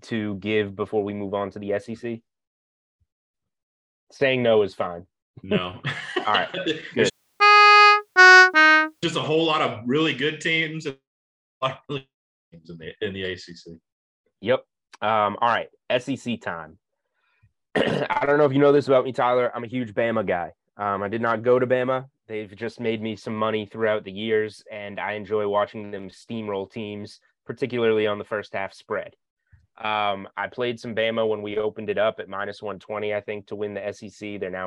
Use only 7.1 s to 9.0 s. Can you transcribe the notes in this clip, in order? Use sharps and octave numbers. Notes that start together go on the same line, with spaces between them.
G#4
F#4
D#4